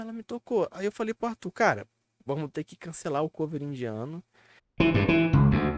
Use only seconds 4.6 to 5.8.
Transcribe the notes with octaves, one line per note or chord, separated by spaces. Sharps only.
E3
G2
E3
C#2
D2